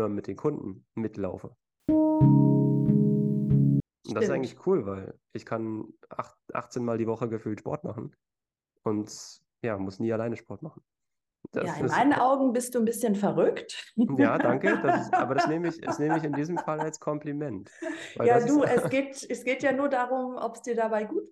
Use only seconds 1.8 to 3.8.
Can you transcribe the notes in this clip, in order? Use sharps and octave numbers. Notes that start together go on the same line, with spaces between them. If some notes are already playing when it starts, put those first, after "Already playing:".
D#4
C#3 F3 G#3
D#3 G#3
C#3 F3 G#3